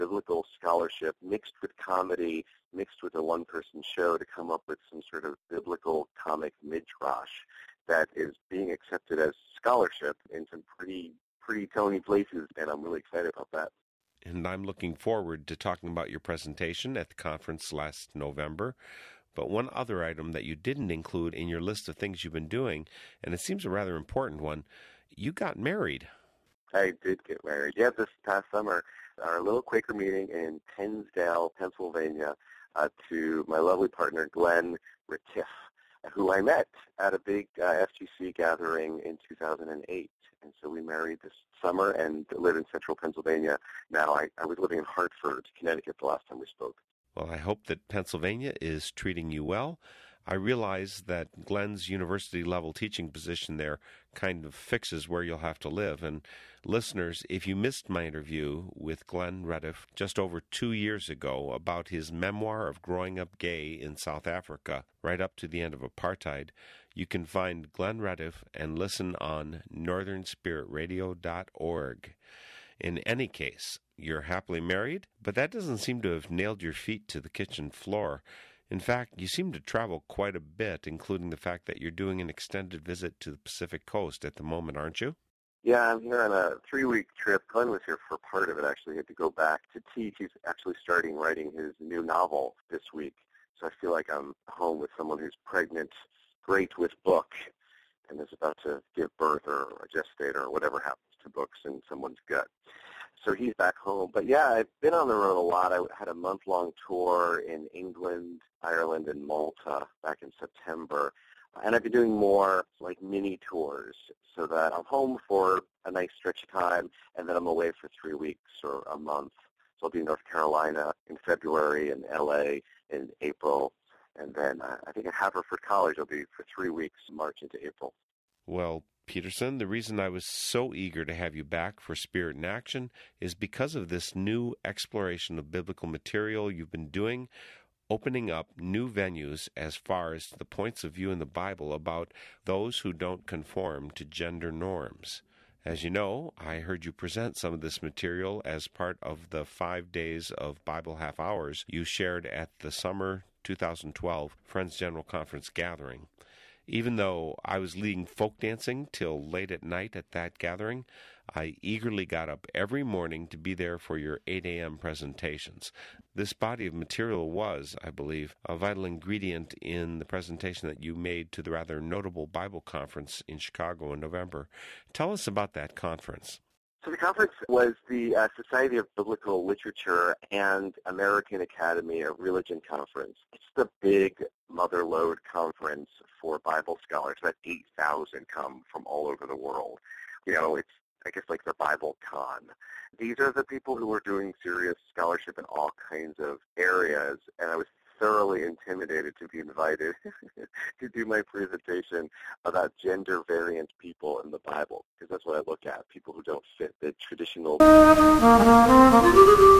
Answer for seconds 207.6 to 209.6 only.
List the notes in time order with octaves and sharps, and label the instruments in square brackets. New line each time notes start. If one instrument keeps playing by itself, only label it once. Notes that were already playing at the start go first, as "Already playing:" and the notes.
Already playing: [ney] D#4
D#4
A#3
G#3
A#3
C4
A#3
F4
G4
G#4
G4